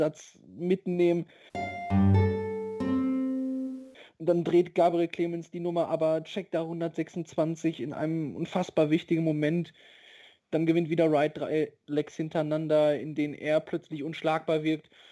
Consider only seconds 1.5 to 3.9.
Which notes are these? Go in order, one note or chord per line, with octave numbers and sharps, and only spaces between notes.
F5
G2
A4
C4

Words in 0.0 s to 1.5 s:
Satz mitnehmen.